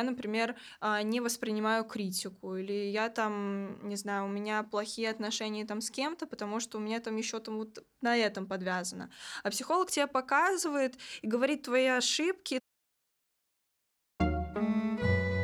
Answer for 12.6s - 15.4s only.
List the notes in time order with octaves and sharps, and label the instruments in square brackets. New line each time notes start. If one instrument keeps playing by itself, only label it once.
[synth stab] D#2 F#3 F5
[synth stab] G#3 [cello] A3
[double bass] F#2 [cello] B4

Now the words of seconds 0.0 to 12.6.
например, а, не воспринимаю критику, или я там, не знаю, у меня плохие отношения там с кем-то, потому что у меня там еще там вот на этом подвязано. А психолог тебе показывает и говорит твои ошибки,